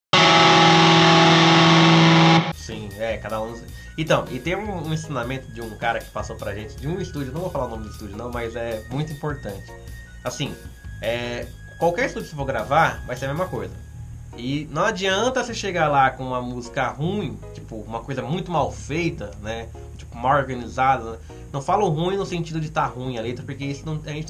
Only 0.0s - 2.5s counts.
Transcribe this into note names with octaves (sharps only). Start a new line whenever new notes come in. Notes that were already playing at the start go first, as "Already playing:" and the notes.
E3 F#3